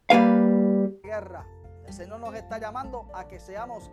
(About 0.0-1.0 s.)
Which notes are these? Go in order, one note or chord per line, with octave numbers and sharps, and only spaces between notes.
G3 A#3 B4 F5